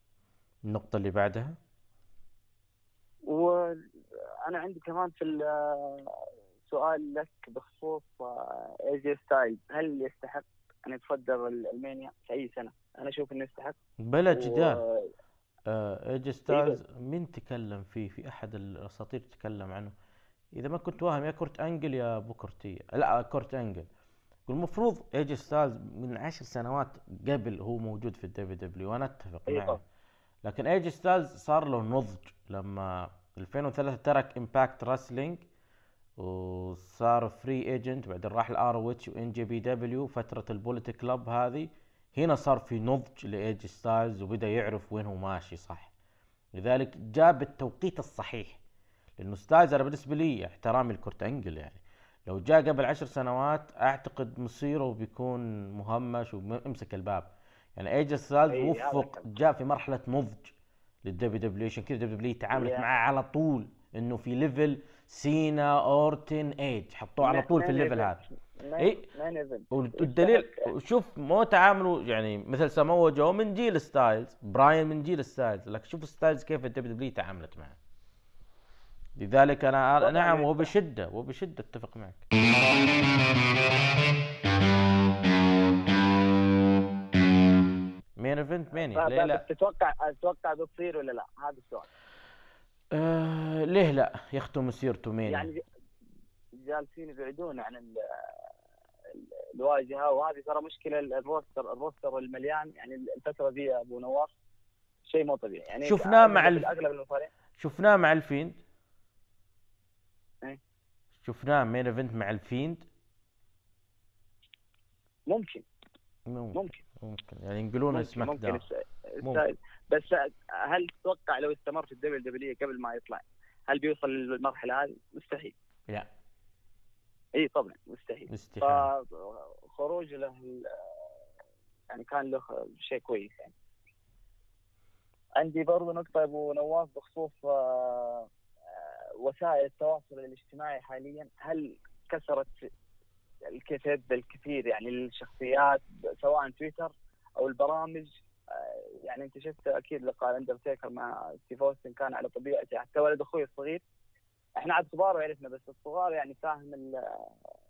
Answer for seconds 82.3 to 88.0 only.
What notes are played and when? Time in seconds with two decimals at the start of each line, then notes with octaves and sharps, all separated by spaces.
82.33 A2
82.43 A#2
82.52 B2
82.62 C3
82.72 C#3
82.87 D3
83.03 C#3
83.18 C3
83.35 B2
83.55 C3
83.71 C3
83.77 C#3
83.97 D3
84.45 G2
84.61 G2
85.25 F#2
85.88 G2
87.14 F#2